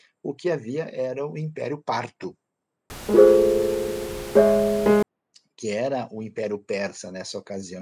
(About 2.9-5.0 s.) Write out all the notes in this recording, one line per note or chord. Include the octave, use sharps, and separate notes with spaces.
G#3
A3 F4 G#4 C5
G#3 G#4 C#5 E5
G#3